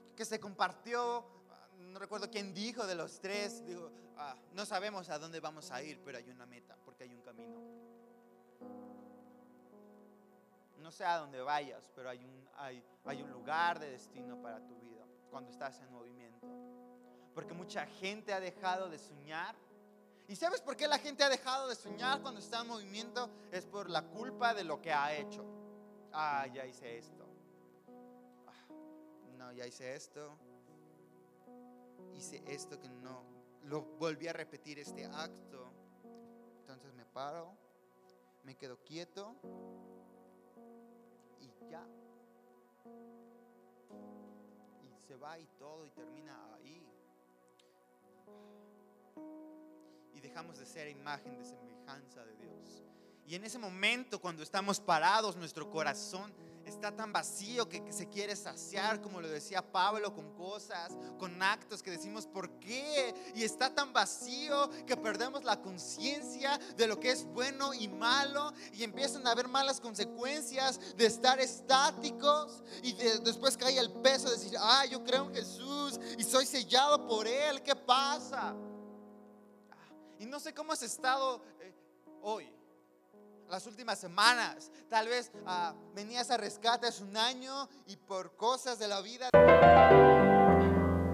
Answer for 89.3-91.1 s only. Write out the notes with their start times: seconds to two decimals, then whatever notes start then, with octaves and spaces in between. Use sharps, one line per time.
89.34 E2 B4 D5
89.48 C5 E5
89.62 E2 D5 F5
89.76 E5 G5
89.90 D3 G4 B4
90.19 G3
90.48 F2
90.76 F2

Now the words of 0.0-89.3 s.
se compartió, no recuerdo quién dijo de los tres, ah, no sabemos a dónde vamos a ir, pero hay una meta, porque hay un camino no sé a dónde vayas, pero hay un, hay, hay un lugar de destino para tu vida cuando estás en movimiento. Porque mucha gente ha dejado de soñar. ¿Y sabes por qué la gente ha dejado de soñar cuando está en movimiento? Es por la culpa de lo que ha hecho. Ah, ya hice esto. No, ya hice esto. Hice esto que no. Lo volví a repetir este acto. Entonces me paro, me quedo quieto ya. Y se va y todo y termina ahí. Y dejamos de ser imagen de semejanza de Dios. Y en ese momento, cuando estamos parados, nuestro corazón está tan vacío que, se quiere saciar, como lo decía Pablo, con cosas, con actos que decimos, ¿por qué? Y está tan vacío que perdemos la conciencia de lo que es bueno y malo y empiezan a haber malas consecuencias de estar estáticos y después cae el peso de decir, ah, yo creo en Jesús y soy sellado por Él, ¿qué pasa? Ah, y no sé cómo has estado eh, hoy las últimas semanas. Tal vez ah, venías a rescate hace un año y por cosas de la vida